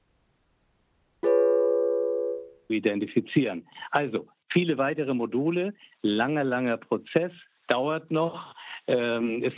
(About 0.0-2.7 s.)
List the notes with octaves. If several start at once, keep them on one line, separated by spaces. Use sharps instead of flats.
F4 G#4 B4 C#5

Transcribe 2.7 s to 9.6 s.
identifizieren. Also viele weitere Module, langer, langer Prozess, dauert noch, ähm, ist